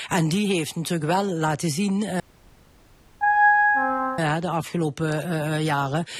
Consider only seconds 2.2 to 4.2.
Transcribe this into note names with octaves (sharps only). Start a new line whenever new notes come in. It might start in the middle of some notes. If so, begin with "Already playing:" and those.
G#5
C4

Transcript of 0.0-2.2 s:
En die heeft natuurlijk wel laten zien